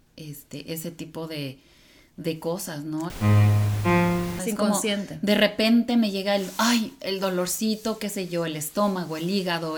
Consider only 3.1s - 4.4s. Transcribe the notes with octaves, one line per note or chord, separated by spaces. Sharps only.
G#2
F3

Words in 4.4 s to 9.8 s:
Es Es como, inconsciente. de repente me llega el, ay, el dolorcito, qué sé yo, el estómago, el hígado,